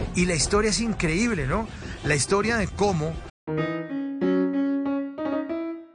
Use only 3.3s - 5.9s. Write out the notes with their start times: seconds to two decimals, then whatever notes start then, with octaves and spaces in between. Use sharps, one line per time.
3.47 D#3
3.58 E3 D#4
3.89 C#4
4.21 F#3 C#4
4.53 C#4
4.85 C#4
5.18 D#4
5.25 C#4
5.32 D#4
5.49 E4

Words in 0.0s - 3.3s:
Y la historia es increíble, ¿no? La historia de cómo